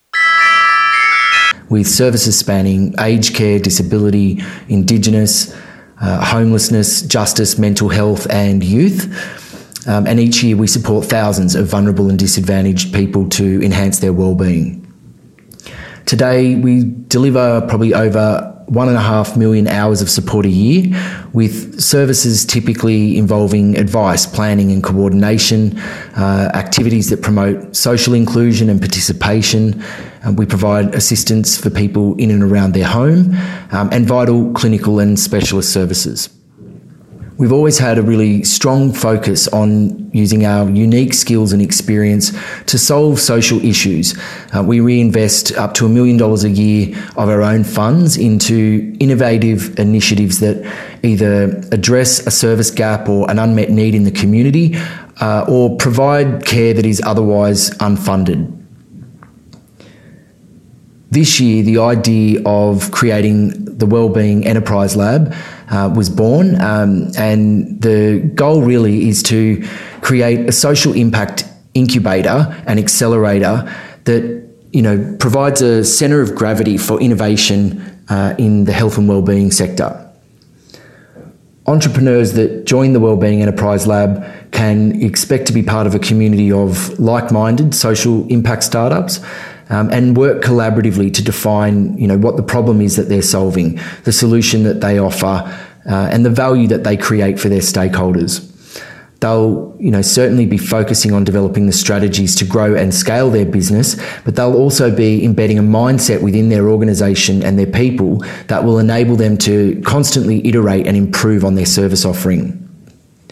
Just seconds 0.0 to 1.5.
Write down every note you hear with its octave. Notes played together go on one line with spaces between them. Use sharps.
E6 G#6 A6 B6
D6 E6 A6 B6 D7
A6 A#6 C7 C#7
F6 F#6 A#6 D7
G#6 A6 B6 D#7 E7